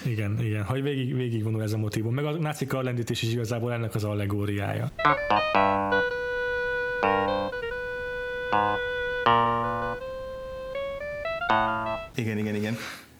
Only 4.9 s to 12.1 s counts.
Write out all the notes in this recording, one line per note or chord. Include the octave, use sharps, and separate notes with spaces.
E5
D3
C#5
D5
G#2
D#5
G2 E5
B4
B4
G2 A#4
C5
B4
A#4
B4
G#2
A#2 A#4
A#4
B4
B4
C5
C#5
D5
E5
F5
A2 F#5
F5
E5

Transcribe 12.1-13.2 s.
Igen, igen, igen.